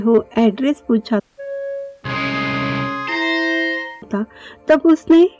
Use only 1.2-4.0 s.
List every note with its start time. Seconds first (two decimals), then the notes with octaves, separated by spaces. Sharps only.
1.39 C#5
2.05 C2 G#3 C#4 G#4 C6
3.08 E4 C5 A#5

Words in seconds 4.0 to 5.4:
था। तब उसने